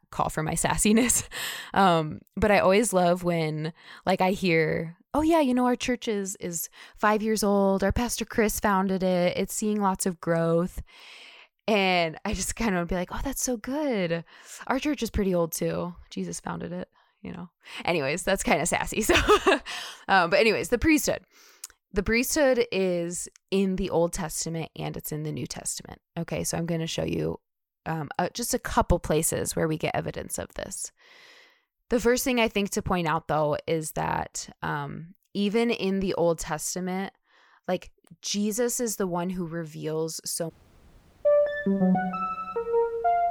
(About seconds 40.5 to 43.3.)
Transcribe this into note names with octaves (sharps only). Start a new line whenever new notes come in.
D5
A6
G3
F#3
F#5
E6
A#4
A#4
F5